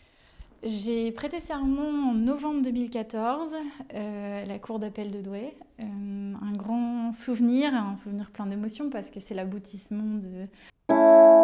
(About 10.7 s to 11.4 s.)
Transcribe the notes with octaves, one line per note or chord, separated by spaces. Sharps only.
A3 C#4 E4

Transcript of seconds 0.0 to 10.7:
J'ai prêté serment en novembre 2014 euh, à la cour d'appel de Douai. Euh, un grand souvenir, un souvenir plein d'émotions parce que c'est l'aboutissement de,